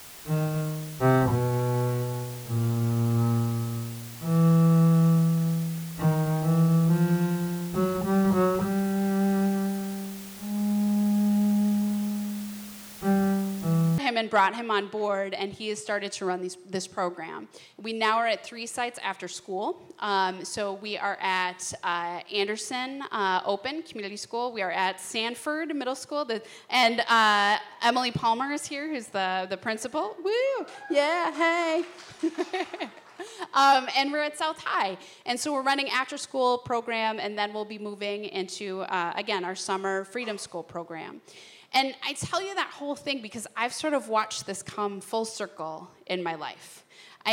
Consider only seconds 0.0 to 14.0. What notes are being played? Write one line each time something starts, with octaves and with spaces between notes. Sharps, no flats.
D#3
C3
B2
A#2
E3
D#3
E3
F3
F#3
G3
F#3
G3
G#3
G3
E3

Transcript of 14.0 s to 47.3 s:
him and brought him on board, and he has started to run these, this program. We now are at three sites after school. Um, so we are at uh, Anderson uh, Open Community School. We are at Sanford Middle School. The, and uh, Emily Palmer is here, who's the, the principal. Woo! Yeah, hey. um, and we're at South High. And so we're running after school program, and then we'll be moving into, uh, again, our summer Freedom School program. And I tell you that whole thing because I've sort of watched this come full circle in my life. I